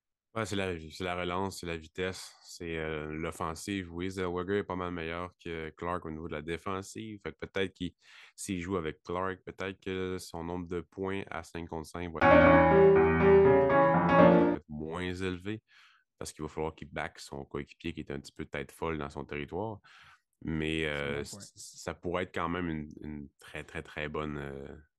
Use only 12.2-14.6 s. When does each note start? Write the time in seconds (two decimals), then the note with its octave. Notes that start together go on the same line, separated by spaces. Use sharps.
12.21 E2 C#4
12.31 D4
12.41 C#4
12.46 E3
12.71 G3
12.95 E2
13.20 G3
13.45 C#3
13.69 E3 C#4
13.94 F2
14.09 C#4
14.19 F3 A#3 D4